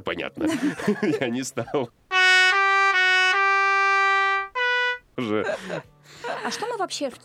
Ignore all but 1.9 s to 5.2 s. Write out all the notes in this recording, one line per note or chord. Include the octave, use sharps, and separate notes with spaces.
F#4
G4
F#4
G4
B4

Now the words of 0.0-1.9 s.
понятно. Я не стал